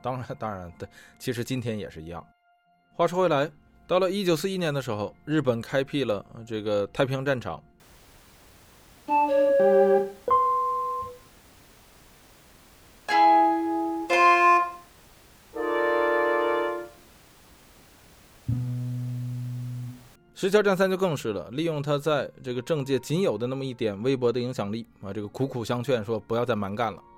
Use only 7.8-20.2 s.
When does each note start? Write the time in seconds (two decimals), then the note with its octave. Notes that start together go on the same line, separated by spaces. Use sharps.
9.08 D4 A5
9.28 C#5
9.60 G3 G4
10.28 B4 C6
13.08 E4 G#4 G#5
14.10 F4 C5 C6
15.56 D#4 F4 A4 A#4 D5
18.48 B2 B3